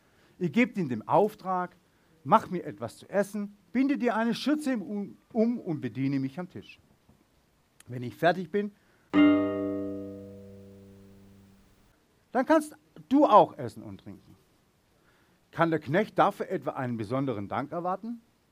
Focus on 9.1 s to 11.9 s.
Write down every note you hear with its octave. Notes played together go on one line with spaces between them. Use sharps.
G2 D#5 F5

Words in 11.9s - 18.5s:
dann kannst du auch essen und trinken. Kann der Knecht dafür etwa einen besonderen Dank erwarten?